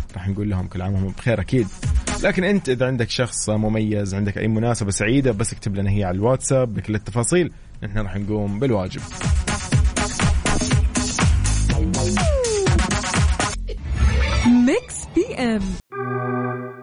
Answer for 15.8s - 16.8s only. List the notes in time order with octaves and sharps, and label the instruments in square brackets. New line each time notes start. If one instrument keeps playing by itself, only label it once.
[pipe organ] B2 [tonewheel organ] G4